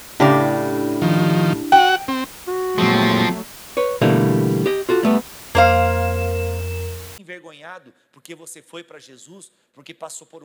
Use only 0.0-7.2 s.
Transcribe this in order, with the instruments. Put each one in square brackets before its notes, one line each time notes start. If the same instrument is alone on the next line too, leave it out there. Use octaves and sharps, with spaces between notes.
[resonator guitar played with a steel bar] A2 C#3 D5 [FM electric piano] D4 E4 G4
[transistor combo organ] D#3 F3
[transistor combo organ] F#4 F#5 [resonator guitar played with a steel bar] G5
[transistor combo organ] C4
[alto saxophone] F#4
[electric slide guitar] A#2 G#3 [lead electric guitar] F3 C4 [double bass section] F#3 A3
[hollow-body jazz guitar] B4 C#5
B2 D3 E3 G3 A3 A#3
G4 D#5
F4 F#4 A4
G3 A3 B3
[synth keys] F2 A#4 E7 [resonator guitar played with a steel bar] A#3 C5 F5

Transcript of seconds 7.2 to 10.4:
envergonhado porque você foi para Jesus, porque passou por